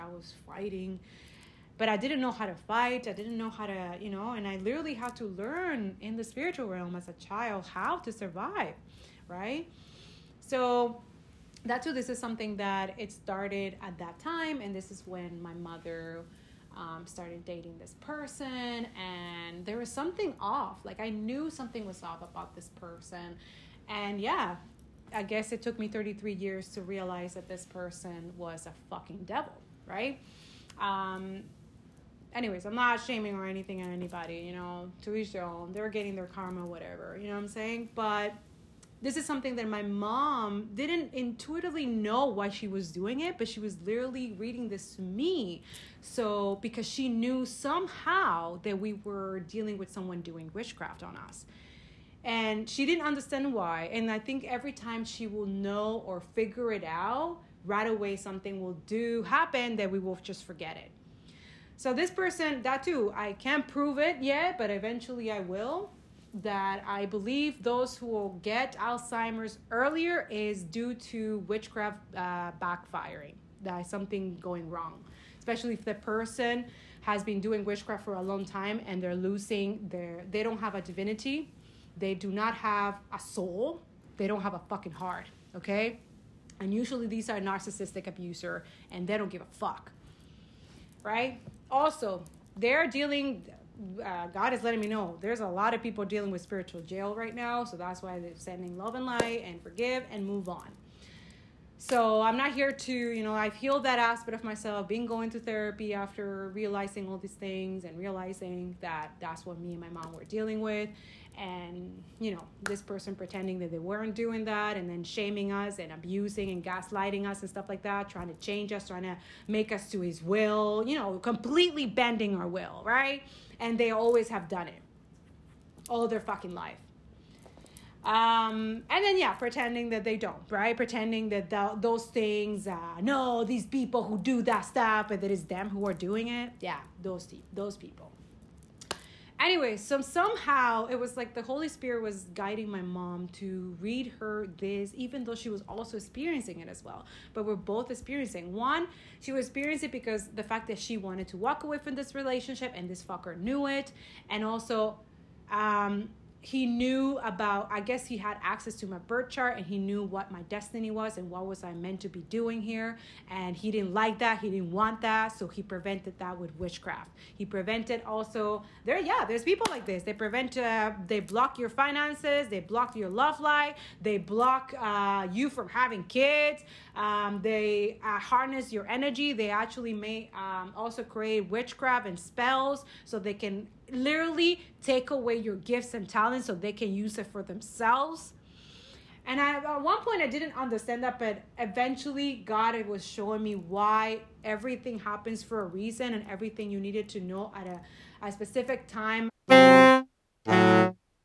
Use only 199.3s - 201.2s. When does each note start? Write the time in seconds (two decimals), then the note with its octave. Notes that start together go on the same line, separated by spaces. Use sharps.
199.50 C3 F#3 C4
200.48 A2 F#3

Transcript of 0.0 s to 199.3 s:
I was fighting, but I didn't know how to fight. I didn't know how to, you know, and I literally had to learn in the spiritual realm as a child how to survive, right? So that's why this is something that it started at that time, and this is when my mother um, started dating this person and there was something off like i knew something was off about this person and yeah i guess it took me 33 years to realize that this person was a fucking devil right um, anyways i'm not shaming or anything on anybody you know to each their own they're getting their karma whatever you know what i'm saying but this is something that my mom didn't intuitively know why she was doing it, but she was literally reading this to me. So, because she knew somehow that we were dealing with someone doing witchcraft on us. And she didn't understand why. And I think every time she will know or figure it out, right away something will do happen that we will just forget it. So, this person, that too, I can't prove it yet, but eventually I will that I believe those who will get Alzheimer's earlier is due to witchcraft uh, backfiring. That something going wrong, especially if the person has been doing witchcraft for a long time and they're losing their. They don't have a divinity. They do not have a soul. They don't have a fucking heart. Okay, and usually these are narcissistic abuser and they don't give a fuck. Right. Also, they're dealing uh, God is letting me know there's a lot of people dealing with spiritual jail right now. So that's why they're sending love and light and forgive and move on. So I'm not here to, you know, I've healed that aspect of myself, been going to therapy after realizing all these things and realizing that that's what me and my mom were dealing with. And, you know, this person pretending that they weren't doing that and then shaming us and abusing and gaslighting us and stuff like that, trying to change us, trying to make us to his will, you know, completely bending our will, right? And they always have done it all their fucking life. Um, and then yeah, pretending that they don't, right? Pretending that those things, uh, no, these people who do that stuff, but that it's them who are doing it. Yeah, those te- those people. Anyway, so somehow it was like the Holy Spirit was guiding my mom to read her this, even though she was also experiencing it as well. But we're both experiencing. One, she was experiencing it because the fact that she wanted to walk away from this relationship and this fucker knew it. And also, um, he knew about i guess he had access to my birth chart and he knew what my destiny was and what was i meant to be doing here. And he didn't like that. He didn't want that. So he prevented that with witchcraft. He prevented also there yeah there's people like this. They prevent uh, they block your finances. They block your love life. They block uh, you from having kids. Um, they uh, harness your energy. They actually may um, also create witchcraft and spells so they can literally take away your gifts and talents so they can use it for themselves. And I, at one point, I didn't understand that, but eventually, God it was showing me why everything happens for a reason and everything you needed to know at a, a specific time,